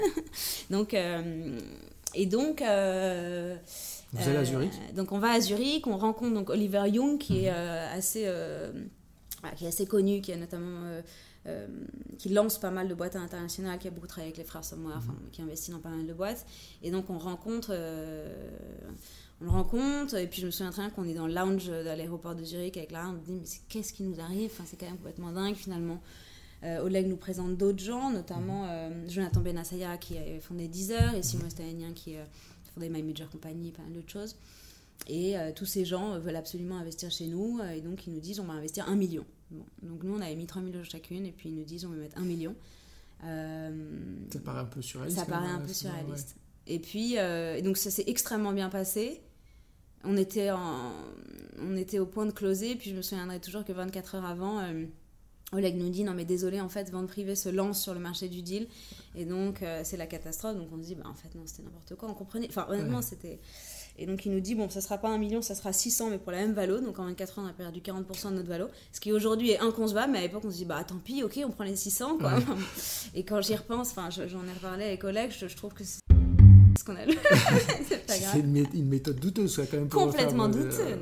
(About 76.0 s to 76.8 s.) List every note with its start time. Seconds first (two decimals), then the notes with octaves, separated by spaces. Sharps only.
76.10 F2
76.39 G2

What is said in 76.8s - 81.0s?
scandaleux. C'est une, méthode douteuse ça quand même complètement douteuse